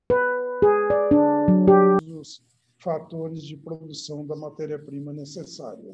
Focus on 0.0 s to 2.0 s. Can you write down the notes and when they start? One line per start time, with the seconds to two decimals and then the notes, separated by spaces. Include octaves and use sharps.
0.10 B4
0.62 G#4
0.90 D5
1.11 D4
1.48 F#3
1.68 G4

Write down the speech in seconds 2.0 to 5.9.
os fatores de produção da matéria-prima necessária,